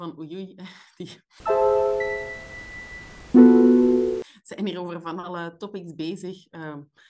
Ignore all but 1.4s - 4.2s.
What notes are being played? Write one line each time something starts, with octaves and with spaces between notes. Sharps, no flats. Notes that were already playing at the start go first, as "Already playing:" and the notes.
G#4 C5 E5 A5 E6
B6
B3 F4 F#4 A4 B4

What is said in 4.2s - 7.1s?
zijn hier over van alle topics bezig, ehm,